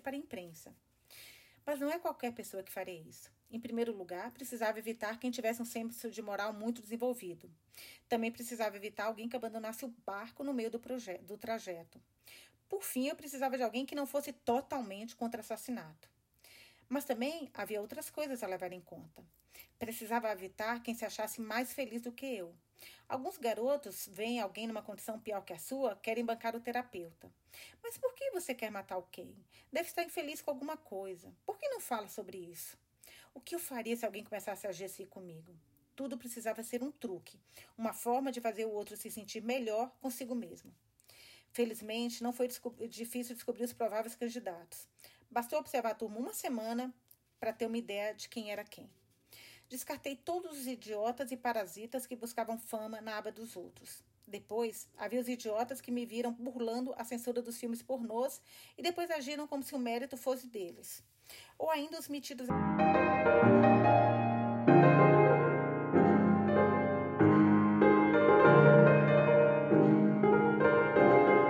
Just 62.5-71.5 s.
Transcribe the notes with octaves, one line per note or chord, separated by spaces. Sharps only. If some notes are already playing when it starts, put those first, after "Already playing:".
Already playing: F2 D#3 G#3 C4
D#5 G5
C5 D#5
A#4 D5
A#2 G3 D4
D#5 G5
F5 G#5
D3 F3 C4 F4 D#5 G5
C5 D#5
G#4 C5
G#4
C5
A#4
G2 F3 G#3 C4
D5
G#4 C5
G#2 D#3 G#3
G#4 C5
A#4 D5
G#4 C5
C5
D3 F3 G#3 D4 A#4 D5
A#4 D5
C5 D#5
D5
D#5
A#4 D5
C3 D#3 G#3
G#4
A#4
C5
A#4 D5
C3 G3 D4 F4 G#4 C5
G#4 C5
G#4 C5